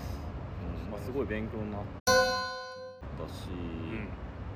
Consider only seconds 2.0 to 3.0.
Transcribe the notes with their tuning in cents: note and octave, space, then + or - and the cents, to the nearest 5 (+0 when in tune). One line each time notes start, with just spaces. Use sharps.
C5 -30 F#5 +0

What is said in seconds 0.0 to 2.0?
んまあ、すごい勉強になっ